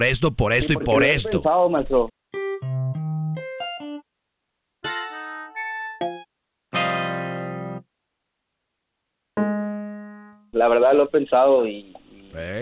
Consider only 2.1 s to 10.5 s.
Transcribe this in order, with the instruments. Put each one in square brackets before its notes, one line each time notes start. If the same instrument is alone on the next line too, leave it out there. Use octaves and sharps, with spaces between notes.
[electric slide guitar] G4
C3
D#3
C5
F5
D4
[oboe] F4 [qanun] A4 F#5 [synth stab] A6 A#6
[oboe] D#4
[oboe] A5 [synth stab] C#7
[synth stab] F3 [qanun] G#5
[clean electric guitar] C2 F3 G3 D#5 F5
[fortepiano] G#3